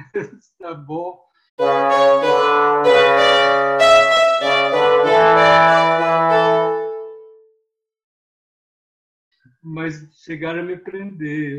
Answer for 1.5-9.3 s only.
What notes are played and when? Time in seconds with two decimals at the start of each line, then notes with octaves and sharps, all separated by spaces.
1.60 C#3 B4
1.91 C#5
2.22 D3 B4
2.85 C#3 B4
3.17 D5
3.80 E5
4.11 E5
4.42 C#3 D5
4.73 D3 B4
5.05 E3 A4
5.36 D5
5.67 D5
5.98 E3 B4
6.31 A4